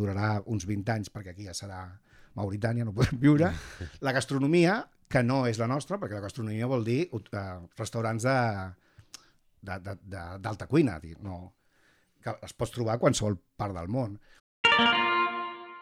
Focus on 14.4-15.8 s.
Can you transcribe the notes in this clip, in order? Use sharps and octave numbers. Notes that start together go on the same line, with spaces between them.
A#4
D5
A#3
A#4
F4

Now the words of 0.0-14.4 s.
durarà uns 20 anys perquè aquí ja serà Mauritània, no podem viure la gastronomia, que no és la nostra perquè la gastronomia vol dir uh, restaurants d'alta cuina, dir, no, que es pots trobar a qualsevol part del món.